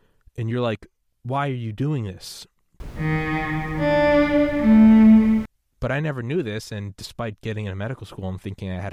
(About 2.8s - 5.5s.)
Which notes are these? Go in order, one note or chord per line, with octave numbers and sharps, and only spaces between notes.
D#3
D4
A3